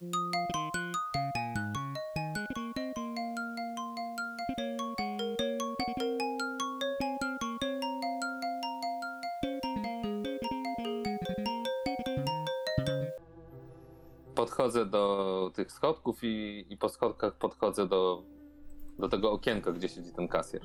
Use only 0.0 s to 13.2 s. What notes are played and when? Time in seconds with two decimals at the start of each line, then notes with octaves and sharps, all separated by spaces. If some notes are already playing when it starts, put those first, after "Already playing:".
Already playing: F3
0.13 D#6
0.33 F5
0.49 F3
0.54 D#3 C6
0.74 F3 F#6
0.94 D#6
1.14 C#3 F5
1.35 A#2 G#5
1.55 G#2 F#6
1.75 C#3 C#6
1.95 D#5
2.16 D#3 G#5
2.35 G#3 F#6
2.50 C4
2.56 A#3 C#6
2.76 C4 D#5
2.96 A#3 C6
3.17 F5
3.37 F6
3.57 F5
3.77 C6
3.97 F5
4.18 F6
4.39 F5
4.49 C4
4.58 A#3 C#5
4.79 C#6
4.98 G#3 F#5
5.19 A#4
5.39 A#3 C#5
5.60 C#6
5.79 C4 F#5
5.88 A#3
5.97 C4 A#4
6.20 G#5
6.40 F6
6.60 C#6
6.81 C#5
7.00 C4 G#5
7.21 C4 F6
7.41 A#3 C#6
7.62 C4 C#5
7.82 A#5
8.02 F5
8.22 F6
8.42 F5
8.63 A#5
8.83 F5
9.02 F6
9.23 F5
9.43 C#4 C5
9.63 C4 A#5
9.76 G#3
9.84 A#3 F5
10.03 G#3 G#4
10.24 C#4 C5
10.42 A#3 A#5
10.51 C4
10.65 F5
10.78 A#3
10.85 G#4
11.05 G#3 F#5
11.21 F3
11.25 F#3 C5
11.38 G#3
11.46 A#3 A#5
11.65 C5
11.86 C#4 F#5
11.99 A#3
12.06 C4 C5
12.17 C#3
12.26 D#3 A#5
12.47 C5
12.67 D#5
12.77 C3
12.87 C#3 C5
13.01 D#3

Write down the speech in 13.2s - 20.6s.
Podchodzę do tych schodków i, i po schodkach podchodzę do, do tego okienka, gdzie siedzi ten kasjer.